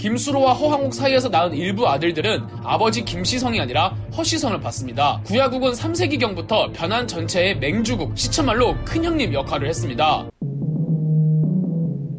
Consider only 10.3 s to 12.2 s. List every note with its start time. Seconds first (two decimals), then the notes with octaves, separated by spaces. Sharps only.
10.42 C#3
10.62 D#3
10.76 E3
10.88 D#3
11.43 F#3
11.64 E3
11.85 C#3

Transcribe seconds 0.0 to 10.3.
김수로와 허황옥 사이에서 낳은 일부 아들들은 아버지 김시성이 아니라 허시성을 받습니다. 구야국은 3세기경부터 변한 전체의 맹주국, 시천말로 큰형님 역할을 했습니다.